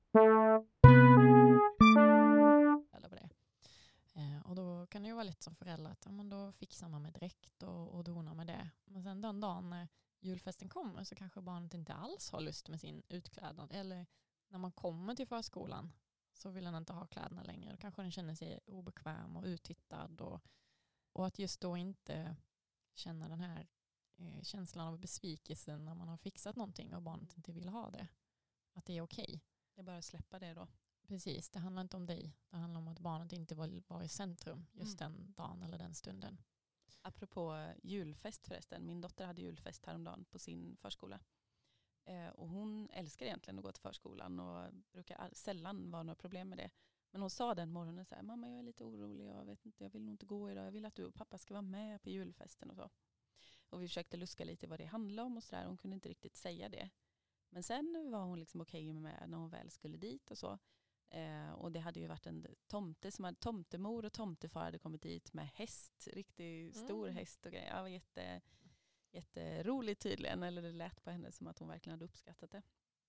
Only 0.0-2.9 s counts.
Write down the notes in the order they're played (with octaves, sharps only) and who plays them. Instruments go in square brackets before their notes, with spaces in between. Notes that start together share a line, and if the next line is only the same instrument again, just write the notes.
[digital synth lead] A3
[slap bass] C3 B3 [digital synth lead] B4
[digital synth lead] G#4
[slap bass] A3 [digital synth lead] D6
[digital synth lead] D4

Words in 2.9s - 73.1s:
eller vad det är. Eh, och då kan det ju vara lätt som förälder att ja, men då fixar man med dräkt och, och donar med det. Men sen den dagen när julfesten kommer så kanske barnet inte alls har lust med sin utklädnad. Eller när man kommer till förskolan så vill den inte ha kläderna längre. Då kanske den känner sig obekväm och uttittad. Och, och att just då inte känna den här eh, känslan av besvikelse när man har fixat någonting och barnet inte vill ha det. Att det är okej. Okay. Det är bara att släppa det då. Precis, det handlar inte om dig. Det handlar om att barnet inte var, var i centrum just mm. den dagen eller den stunden. Apropå julfest förresten. Min dotter hade julfest häromdagen på sin förskola. Eh, och hon älskar egentligen att gå till förskolan och brukar sällan vara några problem med det. Men hon sa den morgonen så här, mamma jag är lite orolig, jag vet inte, jag vill nog inte gå idag, jag vill att du och pappa ska vara med på julfesten och så. Och vi försökte luska lite vad det handlade om och sådär, hon kunde inte riktigt säga det. Men sen var hon liksom okej okay med när hon väl skulle dit och så. Eh, och det hade ju varit en tomte som hade, tomtemor och tomtefar hade kommit dit med häst, riktigt stor mm. häst och grejer. Det var jätte, jätteroligt tydligen, eller det lät på henne som att hon verkligen hade uppskattat det.